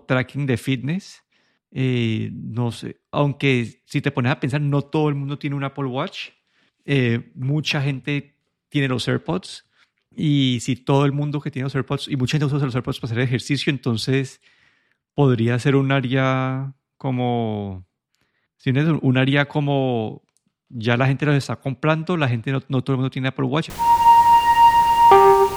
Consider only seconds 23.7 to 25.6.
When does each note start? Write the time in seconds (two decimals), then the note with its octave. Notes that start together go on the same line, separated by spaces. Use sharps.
23.79 A#5
25.11 G4